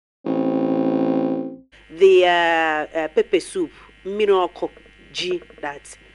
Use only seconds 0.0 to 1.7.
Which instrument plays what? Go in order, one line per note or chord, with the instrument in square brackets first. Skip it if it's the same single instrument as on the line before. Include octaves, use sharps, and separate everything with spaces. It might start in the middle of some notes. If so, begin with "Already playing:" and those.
[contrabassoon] A1 [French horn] C4